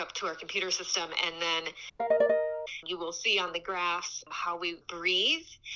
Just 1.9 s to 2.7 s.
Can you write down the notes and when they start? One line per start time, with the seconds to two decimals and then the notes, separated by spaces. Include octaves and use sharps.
1.99 A#4 F5
2.10 D#5
2.20 D5
2.29 D#5